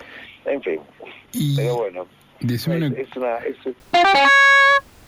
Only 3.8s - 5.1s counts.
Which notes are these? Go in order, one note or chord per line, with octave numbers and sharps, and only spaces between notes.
F4
G4
C#4
C#5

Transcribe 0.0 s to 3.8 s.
En fin, Y pero bueno, es, es una, es,